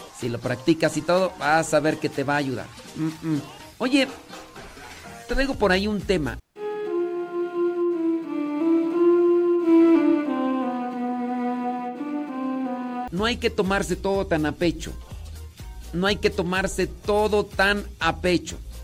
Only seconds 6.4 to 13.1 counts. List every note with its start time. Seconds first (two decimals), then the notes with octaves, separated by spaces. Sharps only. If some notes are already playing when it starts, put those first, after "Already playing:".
6.58 G#4
6.92 F4
7.93 E4
8.27 D4
8.60 E4
8.95 F4
9.62 E4
9.95 D4
10.29 C4
10.63 B3
10.97 B3
11.98 D4
12.32 C4
12.65 B3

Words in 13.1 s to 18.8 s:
No hay que tomarse todo tan a pecho. No hay que tomarse todo tan a pecho.